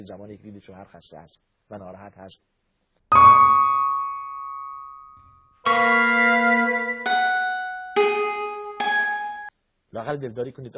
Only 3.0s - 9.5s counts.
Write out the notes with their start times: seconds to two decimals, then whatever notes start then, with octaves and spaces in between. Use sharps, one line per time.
3.12 C#6 D#6
5.66 A#3 A#4 B4 F5 C#6 B6
7.06 F#5
7.96 G#4
8.80 G#5